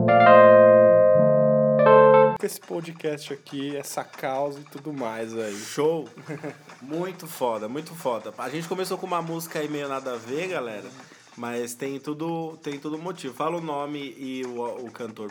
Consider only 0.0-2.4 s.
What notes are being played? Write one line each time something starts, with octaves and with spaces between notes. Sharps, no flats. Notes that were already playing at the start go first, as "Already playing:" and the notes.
Already playing: A#2 F3 A3
D5 F5
F5
C5 D#5
D3 F3 A3
D5
A4 C5
A4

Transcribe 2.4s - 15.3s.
com esse podcast aqui, essa causa e tudo mais aí. Show! Muito foda, muito foda. A gente começou com uma música aí meio nada a ver, galera. Mas tem tudo, tem tudo motivo. Fala o nome e o, o cantor,